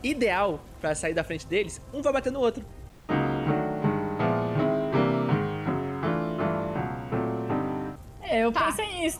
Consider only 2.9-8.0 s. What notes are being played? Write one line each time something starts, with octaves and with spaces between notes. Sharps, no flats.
C#2 C#3 F#3 A#3 D#4
D#3 F#3 A3 D4 F#4
G2 D#3 G#3
A#2 F3 G#3 B3 E4
D#3 G#3 C4 E4
C3 E3 G3 A#3 D4
G#2 D#3 G#3
F#2 C#3 F#3
E3 A3 D4 F4
G2 E3 A3 D4 F4
C#2 B2 F#3
A#2 F#3 A3 C4
G2 D3 G3 C4 D#4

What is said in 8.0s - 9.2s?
É, eu Tá. pensei nisso